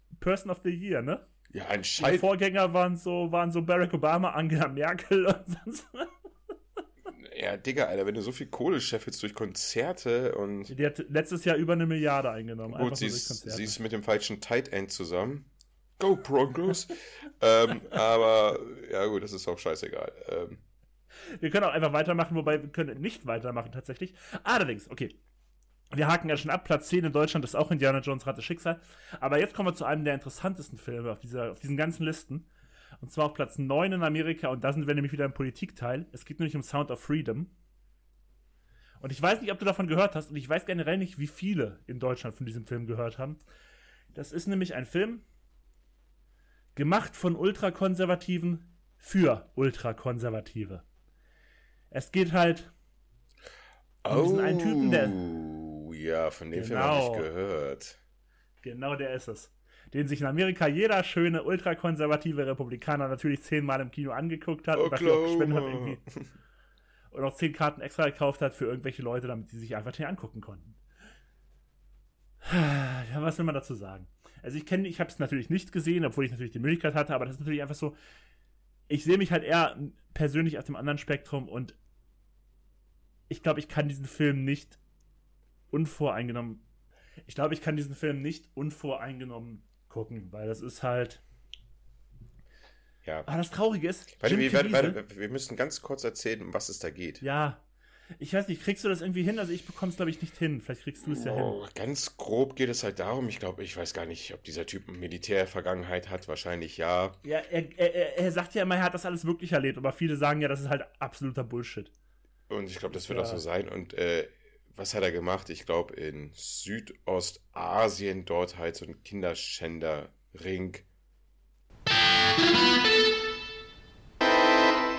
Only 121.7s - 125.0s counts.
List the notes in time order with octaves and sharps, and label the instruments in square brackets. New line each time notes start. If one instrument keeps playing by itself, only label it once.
[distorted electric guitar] A4 G5
E4 F4
B3 B5
A4
[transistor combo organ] C4 D#4 E4 A4 B4 G5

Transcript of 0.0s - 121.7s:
Person of the Year, ne? Ja, anscheinend. Die Vorgänger waren so, waren so Barack Obama, Angela Merkel und sonst was. Ja, Digga, Alter, wenn du so viel Kohle scheffelst durch Konzerte und. Die hat letztes Jahr über eine Milliarde eingenommen. Gut, sie ist, sie ist mit dem falschen Tight End zusammen. Go Broncos! ähm, aber, ja gut, das ist auch scheißegal. Ähm, wir können auch einfach weitermachen, wobei wir können nicht weitermachen tatsächlich. Allerdings, okay. Wir haken ja schon ab, Platz 10 in Deutschland ist auch Indiana Jones Rat Schicksal. Aber jetzt kommen wir zu einem der interessantesten Filme auf, dieser, auf diesen ganzen Listen. Und zwar auf Platz 9 in Amerika und da sind wir nämlich wieder im Politikteil. Es geht nämlich um Sound of Freedom. Und ich weiß nicht, ob du davon gehört hast und ich weiß generell nicht, wie viele in Deutschland von diesem Film gehört haben. Das ist nämlich ein Film gemacht von Ultrakonservativen für Ultrakonservative. Es geht halt um diesen einen Typen, der. Oh, ja, von dem genau, Film habe ich gehört. Genau, der ist es. Den sich in Amerika jeder schöne ultrakonservative Republikaner natürlich zehnmal im Kino angeguckt hat Oklahoma. und dafür auch hat irgendwie. Und auch zehn Karten extra gekauft hat für irgendwelche Leute, damit sie sich einfach hier angucken konnten. Ja, was will man dazu sagen? Also ich kenne, ich habe es natürlich nicht gesehen, obwohl ich natürlich die Möglichkeit hatte, aber das ist natürlich einfach so, ich sehe mich halt eher persönlich auf dem anderen Spektrum und ich glaube, ich kann diesen Film nicht unvoreingenommen. Ich glaube, ich kann diesen Film nicht unvoreingenommen gucken, weil das ist halt. Ja. Aber das Traurige ist. Warte, wir, warte, warte, wir müssen ganz kurz erzählen, um was es da geht. Ja. Ich weiß nicht, kriegst du das irgendwie hin? Also ich bekomme glaube ich, nicht hin. Vielleicht kriegst du es ja oh, hin. Ganz grob geht es halt darum, ich glaube, ich weiß gar nicht, ob dieser Typ Militärvergangenheit hat. Wahrscheinlich ja. Ja, er, er, er sagt ja immer, er hat das alles wirklich erlebt, aber viele sagen ja, das ist halt absoluter Bullshit. Und ich glaube, das wird ja. auch so sein. Und äh, was hat er gemacht? Ich glaube, in Südostasien dort halt so ein Kinderschänderring.